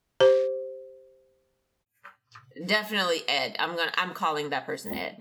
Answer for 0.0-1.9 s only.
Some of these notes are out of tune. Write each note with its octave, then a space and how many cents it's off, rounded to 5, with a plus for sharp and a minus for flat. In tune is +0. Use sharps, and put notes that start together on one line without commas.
G4 +0 C5 +0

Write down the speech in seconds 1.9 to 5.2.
Definitely Ed. I'm gonna. I'm calling that person Ed.